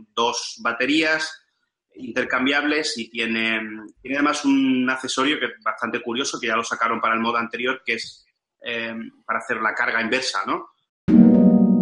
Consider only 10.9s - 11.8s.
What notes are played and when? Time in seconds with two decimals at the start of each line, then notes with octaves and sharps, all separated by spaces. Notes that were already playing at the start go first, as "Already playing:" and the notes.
11.08 F#3 G3 A#3 B3 D#4
11.34 F#3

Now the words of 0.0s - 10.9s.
dos baterías intercambiables y tiene, tiene además un accesorio que es bastante curioso, que ya lo sacaron para el modo anterior, que es eh, para hacer la carga inversa, ¿no?